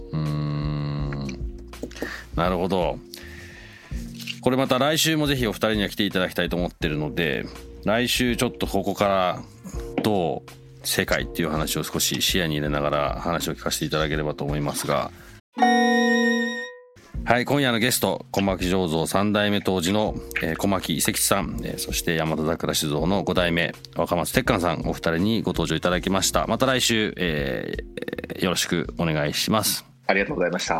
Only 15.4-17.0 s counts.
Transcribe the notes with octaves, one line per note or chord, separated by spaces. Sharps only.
A#3 C#4 B4 F#5 A#6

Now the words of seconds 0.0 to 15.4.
うん。なるほど。これまた来週もぜひお二人には来ていただきたいと思ってるので来週ちょっとここからどう世界っていう話を少し視野に入れながら話を聞かせていただければと思いますが